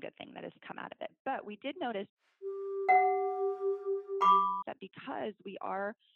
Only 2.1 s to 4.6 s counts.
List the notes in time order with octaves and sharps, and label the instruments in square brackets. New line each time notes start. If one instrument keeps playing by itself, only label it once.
[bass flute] G4
[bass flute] G4 [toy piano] F#5
[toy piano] B5 D6